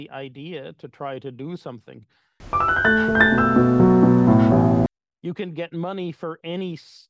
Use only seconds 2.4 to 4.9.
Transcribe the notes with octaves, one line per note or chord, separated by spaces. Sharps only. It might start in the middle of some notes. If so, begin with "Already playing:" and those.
D6
E6
F#6
G6
A3 F#6 A6
A3
G6
F#6 A6
B2
E6 G6
B2
F#3
B2
A2
A1